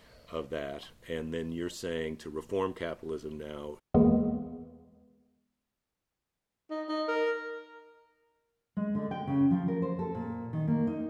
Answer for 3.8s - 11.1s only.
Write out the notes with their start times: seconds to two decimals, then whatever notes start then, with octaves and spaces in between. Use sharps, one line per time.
3.94 E2 G#3 A#3 B3
6.70 D#4
6.89 D#4
7.08 A#4
8.77 G#3
8.95 D3
9.11 G5
9.27 C#3
9.51 F3
9.68 A#4
9.82 C5
9.99 A4
10.15 A#2
10.53 D#3
10.67 A#3
10.87 D#4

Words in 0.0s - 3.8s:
of that. And then you're saying to reform capitalism now